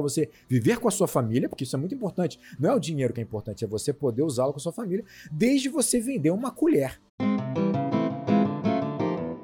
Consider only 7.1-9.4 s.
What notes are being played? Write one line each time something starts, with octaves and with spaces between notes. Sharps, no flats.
G#3 C4
C3
E3 G3
C#3
E3 A3 C4 E4
C#3
E3 G#3 C4 F4
D3
F#3 A3 C#4 F4
D3
F3 A#3 D#4 G4
E2